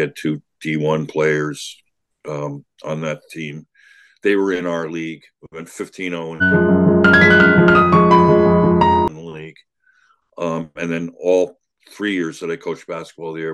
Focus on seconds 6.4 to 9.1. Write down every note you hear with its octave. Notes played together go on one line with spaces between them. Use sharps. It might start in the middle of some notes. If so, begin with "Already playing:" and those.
Already playing: F#2 F#6
F3 G#3
F#2
F3 G#3
F#2 F6
G#6
F3 G#3 B6
F#6
F#2 F6
F3 G#3
F6
F2 D#6
F3 G#3 C#6
F2 B5
F3 G#3
F2
F3 G#3
F2 A#5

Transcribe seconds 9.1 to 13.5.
in the league. Um, and then all three years that I coached basketball there,